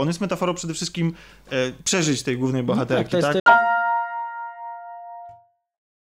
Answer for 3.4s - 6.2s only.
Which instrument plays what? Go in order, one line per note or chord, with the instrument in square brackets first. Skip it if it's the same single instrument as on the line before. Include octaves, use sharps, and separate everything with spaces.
[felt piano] F5 A#5 F6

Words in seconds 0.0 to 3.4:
On jest metaforą przede wszystkim e, przeżyć tej głównej bohaterki, tak, to jest- tak?